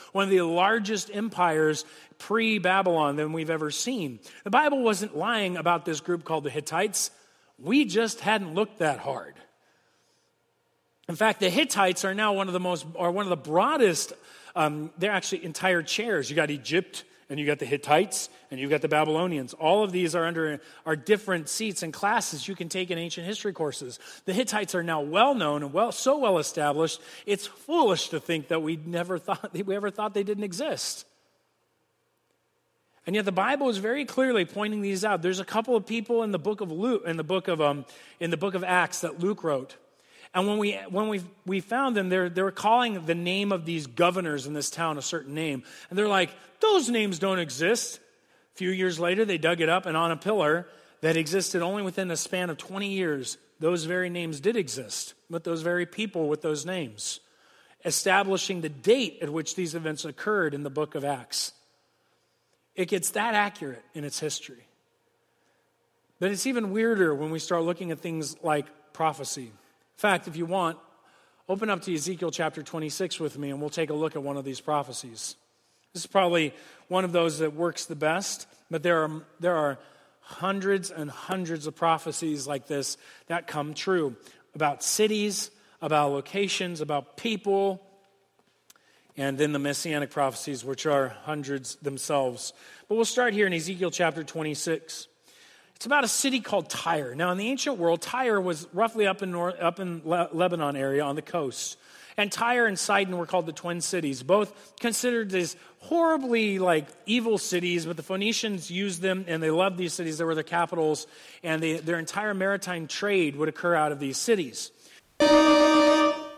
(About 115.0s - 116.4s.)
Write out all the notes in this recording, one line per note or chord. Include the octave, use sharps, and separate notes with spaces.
D#4 D5